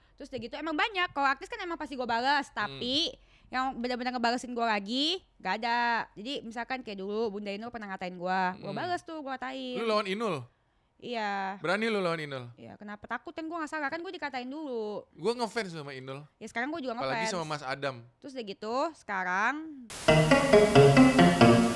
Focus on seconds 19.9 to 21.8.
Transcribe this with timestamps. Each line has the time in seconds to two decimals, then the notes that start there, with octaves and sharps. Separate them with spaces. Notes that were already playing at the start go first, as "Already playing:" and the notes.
20.08 D#3
20.31 C#4
20.53 G#3
20.76 C#3
20.97 C4
21.19 F3
21.41 A#2